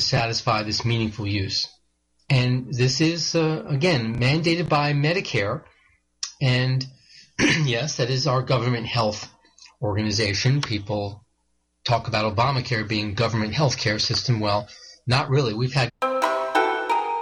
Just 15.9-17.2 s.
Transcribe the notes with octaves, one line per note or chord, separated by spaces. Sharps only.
C4
C3 B5 C#6
E3 F#4 A4 G5
G#4 A#4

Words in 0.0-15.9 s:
satisfy this meaningful use. And this is, uh, again, mandated by Medicare. And yes, that is our government health organization. People talk about Obamacare being government health care system. Well, not really. We've had